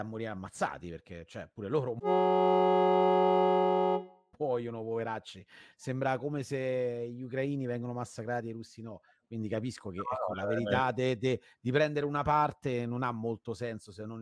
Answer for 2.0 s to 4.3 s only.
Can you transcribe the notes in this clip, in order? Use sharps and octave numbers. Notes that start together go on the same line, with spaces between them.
F#3 G#4